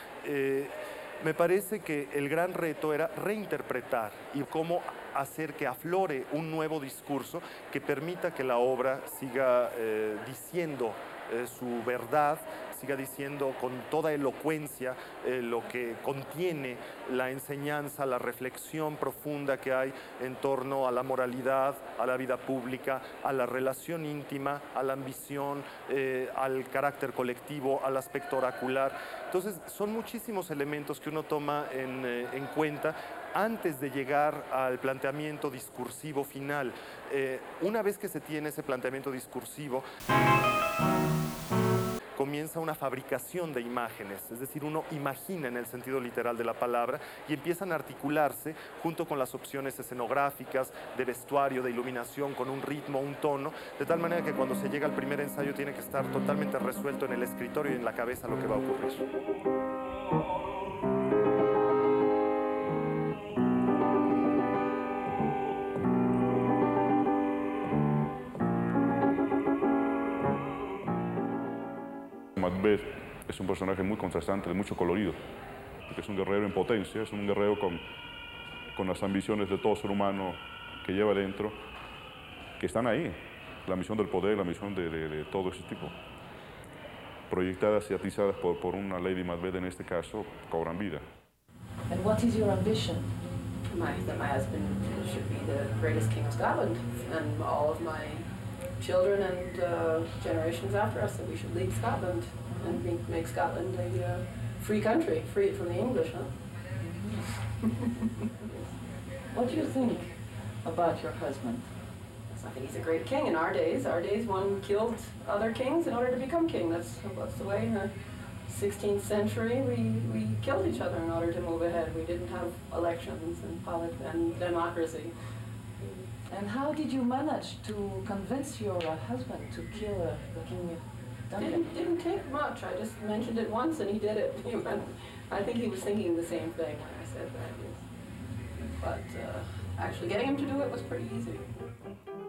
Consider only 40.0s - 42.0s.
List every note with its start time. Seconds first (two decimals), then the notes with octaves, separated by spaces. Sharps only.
40.09 C#2 B2 G#3 C#4 E4 C5
40.27 C5
40.44 D#5
40.62 E5
40.79 D#2 D#3 F#3
41.50 A#2 F#3 A3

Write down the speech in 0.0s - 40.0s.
Eh, me parece que el gran reto era reinterpretar y cómo hacer que aflore un nuevo discurso que permita que la obra siga eh, diciendo eh, su verdad, siga diciendo con toda elocuencia eh, lo que contiene la enseñanza, la reflexión profunda que hay en torno a la moralidad, a la vida pública, a la relación íntima, a la ambición, al carácter colectivo, al aspecto oracular. Entonces, son muchísimos elementos que uno toma en, en cuenta antes de llegar al planteamiento discursivo final. Eh, una vez que se tiene ese planteamiento discursivo,